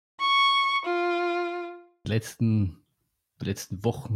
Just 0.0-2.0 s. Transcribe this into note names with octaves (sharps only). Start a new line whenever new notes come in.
C#6
F4